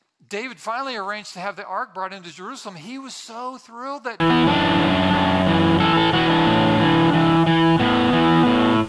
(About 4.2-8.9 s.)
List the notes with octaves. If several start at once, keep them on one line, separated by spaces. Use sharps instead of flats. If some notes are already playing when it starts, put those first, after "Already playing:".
Already playing: E3
B3
F#2 D4
F#2
F#2
E3
E3 A4
A4
E3 F#4
D4
A2
E3
E3
E3
A2 B3
E3
A2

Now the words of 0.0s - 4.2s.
David finally arranged to have the Ark brought into Jerusalem, he was so thrilled that